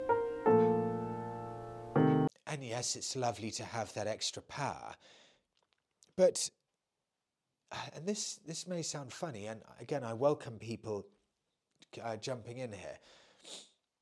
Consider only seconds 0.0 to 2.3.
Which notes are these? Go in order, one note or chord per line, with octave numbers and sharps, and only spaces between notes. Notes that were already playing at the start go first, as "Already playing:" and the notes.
Already playing: C5
A#4
A#2 F3 A3 A4
C3 D#3 A3